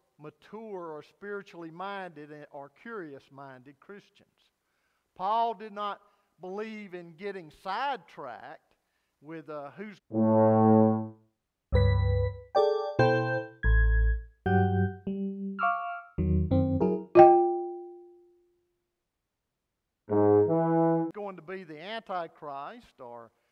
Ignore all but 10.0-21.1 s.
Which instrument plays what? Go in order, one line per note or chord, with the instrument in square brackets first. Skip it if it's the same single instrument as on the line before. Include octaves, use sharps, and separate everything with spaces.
[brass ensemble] A2
[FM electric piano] C#2 G2 B4 B6
G#4 A4 D5 G5
B2 E4 A4 C5 G5 G6
A1 G#6
G2 F#3 G4 F#5 G6
G3
F5 C#6 D6 E6 F6
E2 D#3 F#3
F#2 D#3 C4
F#3 E4 G#4 A#4
[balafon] F4 D#5 G5
[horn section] G#2
E3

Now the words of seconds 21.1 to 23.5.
going to be the Antichrist or